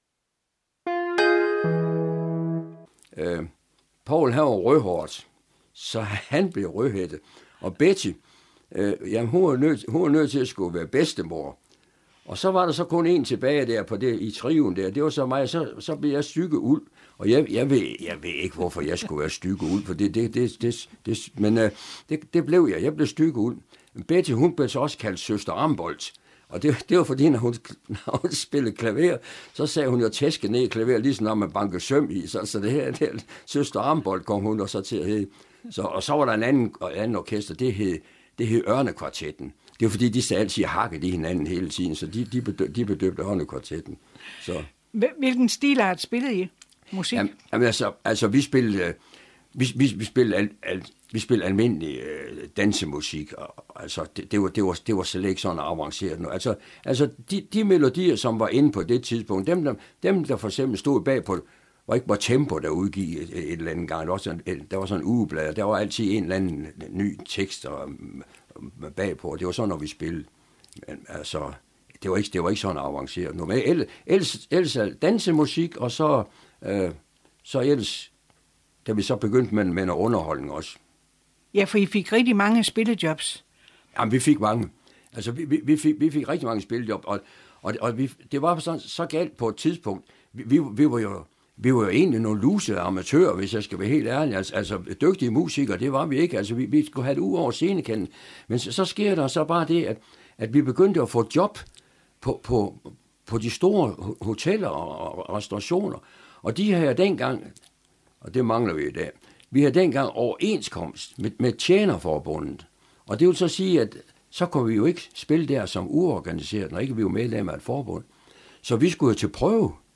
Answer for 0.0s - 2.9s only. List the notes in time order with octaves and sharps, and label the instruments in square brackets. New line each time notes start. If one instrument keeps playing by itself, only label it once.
[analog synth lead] F4
[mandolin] G#4 D#5 G6
[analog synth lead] E3